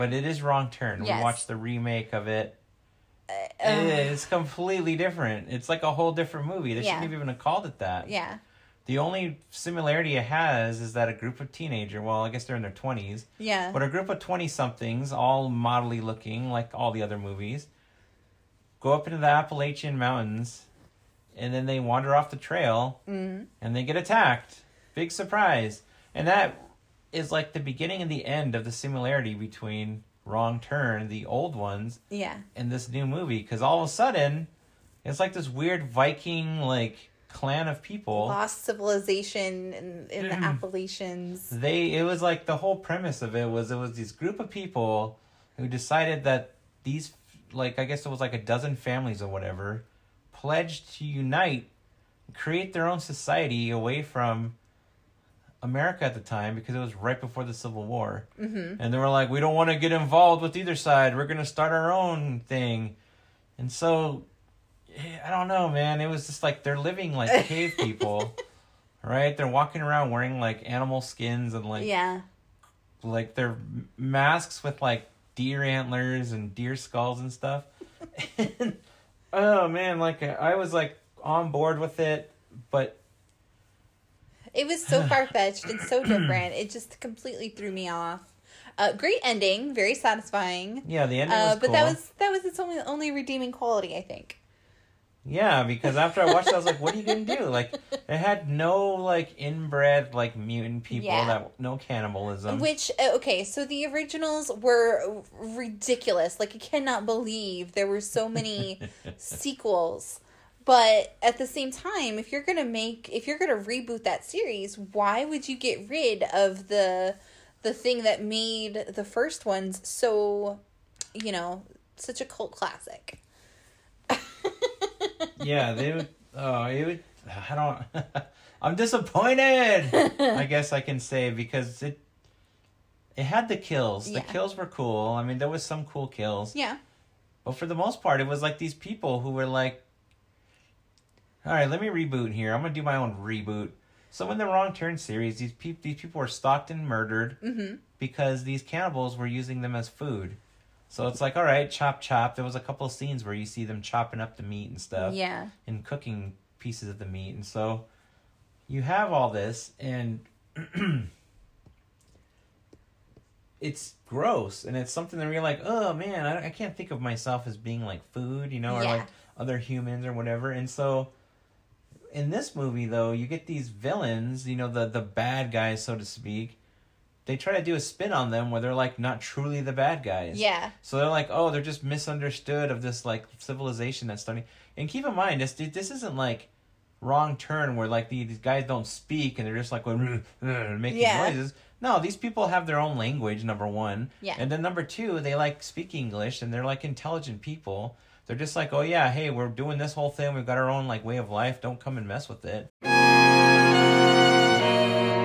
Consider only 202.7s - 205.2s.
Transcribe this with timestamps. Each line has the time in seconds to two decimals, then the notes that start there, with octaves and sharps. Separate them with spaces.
202.86 C3 F3 A#3 G#5
203.74 F#5
204.61 A#2 F#3 A#3 D#5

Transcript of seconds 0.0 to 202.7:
but it is Wrong Turn. Yes. We watched the remake of it. uh, it's completely different. It's like a whole different movie. They Yeah. shouldn't have even called it that. yeah, The only similarity it has is that a group of teenager, well, I guess they're in their twenties, yeah, but a group of twenty somethings, all modelly looking like all the other movies, go up into the Appalachian Mountains, and then they wander off the trail, mm, and they get attacked. Big surprise, and that is like the beginning and the end of the similarity between Wrong Turn, the old ones, yeah, in this new movie. Because all of a sudden it's like this weird Viking like clan of people. lost civilization in, in the Mm. Appalachians. They it was like the whole premise of it was it was this group of people who decided that these like I guess it was like a dozen families or whatever pledged to unite, create their own society away from America at the time because it was right before the Civil War. Mm-hmm. And they were like, we don't want to get involved with either side. We're going to start our own thing. And so, I don't know, man. It was just like they're living like cave people, right? They're walking around wearing like animal skins and like yeah, like their masks with like deer antlers and deer skulls and stuff. and, oh man, like I was like on board with it, but it was so far fetched and so different. It just completely threw me off. Uh, great ending, very satisfying. yeah, the ending Uh, was but cool. that was that was its only only redeeming quality, I think. Yeah, because after I watched it, I was like, "What are you gonna do?" Like, it had no like inbred like mutant people Yeah. that no cannibalism. Which uh, okay, so the originals were ridiculous. Like I cannot believe there were so many sequels. But at the same time, if you're gonna make if you're gonna reboot that series, why would you get rid of the the thing that made the first ones so you know, such a cult classic? yeah, they would. Oh, it would. I don't. I'm disappointed. I guess I can say because it. It had the kills. Yeah. The kills were cool. I mean, there was some cool kills, Yeah. but for the most part, it was like these people who were like, "All right, let me reboot here. I'm gonna do my own reboot." So in the Wrong Turn series, these people these people were stalked and murdered Mm-hmm. because these cannibals were using them as food. So it's like, all right, chop chop. There was a couple of scenes where you see them chopping up the meat and stuff Yeah. and cooking pieces of the meat. And so you have all this and it's gross and it's something that you're like, oh man, I, I can't think of myself as being like food, you know, or Yeah. like other humans or whatever. And so in this movie though, you get these villains, you know, the the bad guys, so to speak. They try to do a spin on them where they're like not truly the bad guys. Yeah. So they're like, oh, they're just misunderstood of this like civilization that's starting. And keep in mind, this this isn't like wrong turn where like these guys don't speak and they're just like going, making Yeah. noises. No, these people have their own language. Number one, Yeah. and then number two, they like speak English and they're like intelligent people. They're just like, oh yeah, hey, we're doing this whole thing. We've got our own like way of life. Don't come and mess with it.